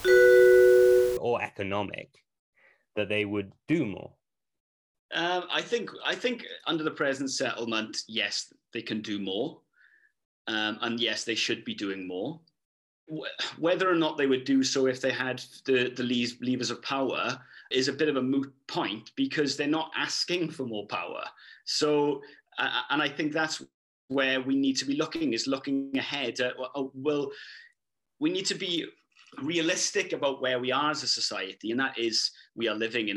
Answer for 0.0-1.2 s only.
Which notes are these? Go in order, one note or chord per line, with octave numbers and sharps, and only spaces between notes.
F#4 B4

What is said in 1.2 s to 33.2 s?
or economic, that they would do more? Um, I think I think under the present settlement, yes, they can do more. Um, and yes, they should be doing more. Whether or not they would do so if they had the, the levers of power is a bit of a moot point because they're not asking for more power. So, uh, and I think that's where we need to be looking is looking ahead. At, uh, well, we need to be realistic about where we are as a society, and that is we are living in